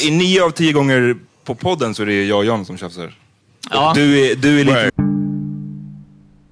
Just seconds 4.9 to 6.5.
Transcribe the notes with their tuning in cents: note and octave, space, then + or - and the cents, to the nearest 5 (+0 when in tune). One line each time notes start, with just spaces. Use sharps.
D3 +0 G3 +40 D4 +0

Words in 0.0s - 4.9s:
I nio av tio gånger på podden så är det jag och John som tjafsar. Ja. Du, är, du är lite Right.